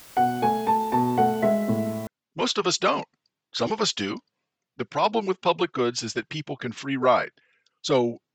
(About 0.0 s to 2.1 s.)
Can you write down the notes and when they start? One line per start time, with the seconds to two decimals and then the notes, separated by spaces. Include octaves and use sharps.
0.17 B2 F#5
0.42 A3 G#5
0.67 A3 A5
0.92 B2 A5
1.18 A3 F#5
1.42 G#3 E5
1.68 A2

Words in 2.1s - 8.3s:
Most of us don't. Some of us do. The problem with public goods is that people can free ride. So